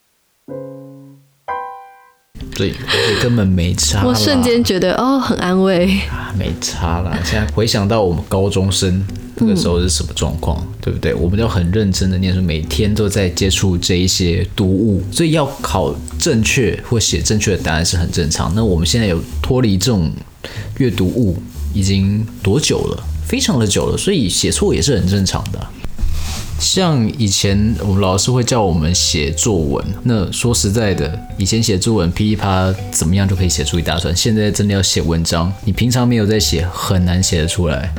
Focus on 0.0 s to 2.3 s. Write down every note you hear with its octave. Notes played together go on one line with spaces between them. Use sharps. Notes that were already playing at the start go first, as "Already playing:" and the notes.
C#3 B4 C5
B4 G5 B5 C6 G6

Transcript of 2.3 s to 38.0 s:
对，而且根本没差。我瞬间觉得哦，很安慰。啊，没差啦。现在回想到我们高中生。那个时候是什么状况，对不对？我们要很认真的念书，每天都在接触这一些读物，所以要考正确或写正确的答案是很正常。那我们现在有脱离这种阅读物已经多久了？非常的久了，所以写错也是很正常的。像以前我们老师会叫我们写作文，那说实在的，以前写作文噼里啪啦怎么样就可以写出一大串，现在真的要写文章，你平常没有在写，很难写得出来。